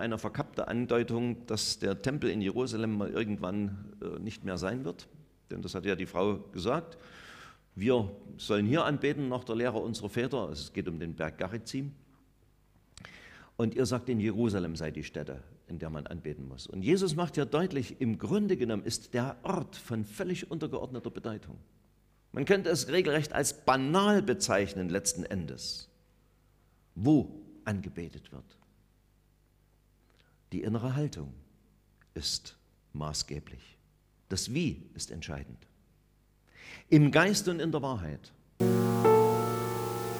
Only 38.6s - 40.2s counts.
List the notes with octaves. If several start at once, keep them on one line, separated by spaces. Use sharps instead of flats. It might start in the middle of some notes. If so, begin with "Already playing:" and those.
Already playing: A#2 F#3
A4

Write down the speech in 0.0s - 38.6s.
eine verkappte Andeutung, dass der Tempel in Jerusalem mal irgendwann äh, nicht mehr sein wird. Denn das hat ja die Frau gesagt. Wir sollen hier anbeten nach der Lehre unserer Väter. Es geht um den Berg Garizim. Und ihr sagt, in Jerusalem sei die Stätte, in der man anbeten muss. Und Jesus macht ja deutlich, im Grunde genommen ist der Ort von völlig untergeordneter Bedeutung. Man könnte es regelrecht als banal bezeichnen letzten Endes, wo angebetet wird. Die innere Haltung ist maßgeblich. Das Wie ist entscheidend. Im Geist und in der Wahrheit.